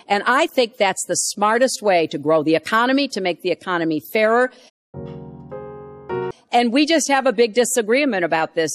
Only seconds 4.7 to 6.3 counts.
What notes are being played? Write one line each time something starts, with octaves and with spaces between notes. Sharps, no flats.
D#2 C#3 F#3 A#4 C#5
G#4 C5
C3 F#3 F#4 A#4